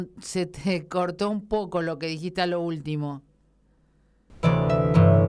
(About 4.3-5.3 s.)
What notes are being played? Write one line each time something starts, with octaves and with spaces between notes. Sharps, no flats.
D2 C3 E3 D5
E5
A1 G2 E3